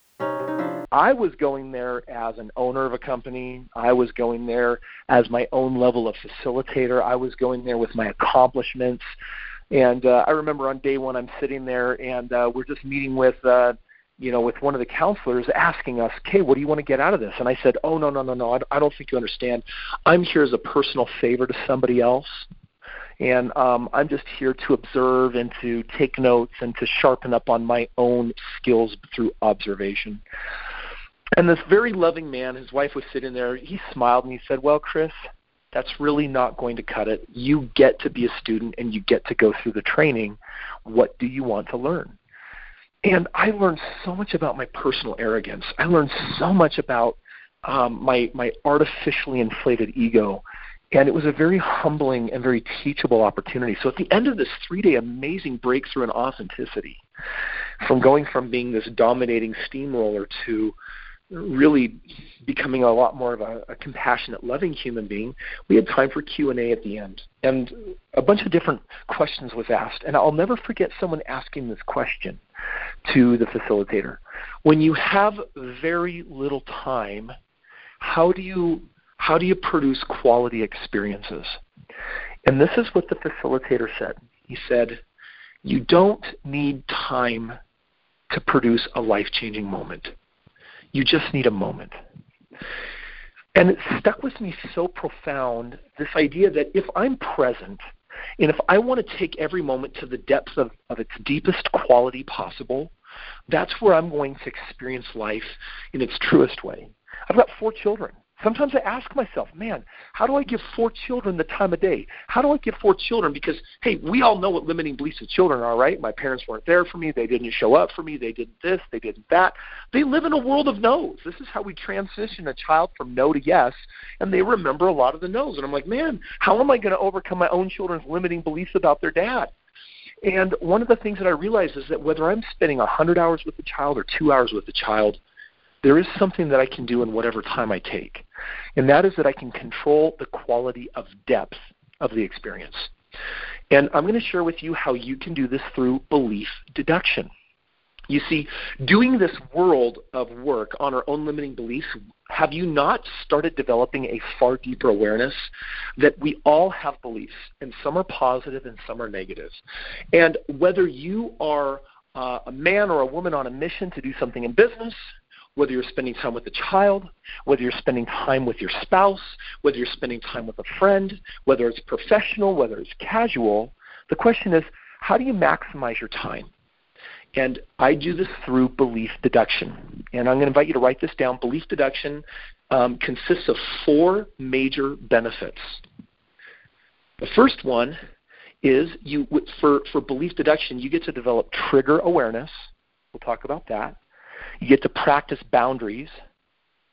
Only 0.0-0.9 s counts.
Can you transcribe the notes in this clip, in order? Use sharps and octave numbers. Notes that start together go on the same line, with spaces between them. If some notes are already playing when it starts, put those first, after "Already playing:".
C3 C#4 D#4
C3
D#4
F3 D4 E4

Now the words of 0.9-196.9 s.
I was going there as an owner of a company. I was going there as my own level of facilitator. I was going there with my accomplishments. And uh, I remember on day one, I'm sitting there and uh, we're just meeting with, uh, you know, with one of the counselors asking us, "Okay, what do you want to get out of this?" And I said, "Oh no, no, no, no. I, I don't think you understand. I'm here as a personal favor to somebody else." and um, I'm just here to observe and to take notes and to sharpen up on my own skills through observation. And this very loving man, his wife was sitting there, he smiled and he said, Well, Chris, that's really not going to cut it. You get to be a student and you get to go through the training. What do you want to learn? And I learned so much about my personal arrogance. I learned so much about um, my my artificially inflated ego and it was a very humbling and very teachable opportunity. So at the end of this three day amazing breakthrough in authenticity, from going from being this dominating steamroller to really becoming a lot more of a, a compassionate, loving human being, we had time for Q and A at the end, and a bunch of different questions was asked. And I'll never forget someone asking this question to the facilitator: When you have very little time, how do you how do you produce quality experiences? And this is what the facilitator said. He said, You don't need time to produce a life changing moment. You just need a moment. And it stuck with me so profound this idea that if I'm present and if I want to take every moment to the depths of, of its deepest quality possible, that's where I'm going to experience life in its truest way. I've got four children. Sometimes I ask myself, man, how do I give four children the time of day? How do I give four children? Because, hey, we all know what limiting beliefs of children are, right? My parents weren't there for me. They didn't show up for me. They did this. They did that. They live in a world of no's. This is how we transition a child from no to yes, and they remember a lot of the no's. And I'm like, man, how am I going to overcome my own children's limiting beliefs about their dad? And one of the things that I realize is that whether I'm spending 100 hours with a child or two hours with a child– there is something that I can do in whatever time I take, and that is that I can control the quality of depth of the experience. And I'm going to share with you how you can do this through belief deduction. You see, doing this world of work on our own limiting beliefs, have you not started developing a far deeper awareness that we all have beliefs, and some are positive and some are negative? And whether you are uh, a man or a woman on a mission to do something in business, whether you're spending time with a child, whether you're spending time with your spouse, whether you're spending time with a friend, whether it's professional, whether it's casual, the question is how do you maximize your time? And I do this through belief deduction. And I'm going to invite you to write this down. Belief deduction um, consists of four major benefits. The first one is you for, for belief deduction, you get to develop trigger awareness. We'll talk about that. You get to practice boundaries.